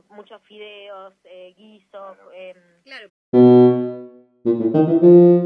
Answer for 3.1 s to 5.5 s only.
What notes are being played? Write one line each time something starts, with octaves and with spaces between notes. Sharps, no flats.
B2
A#2
A2
D#3
E3
F3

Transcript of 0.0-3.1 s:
muchos fideos, eh, guisos. em, Claro,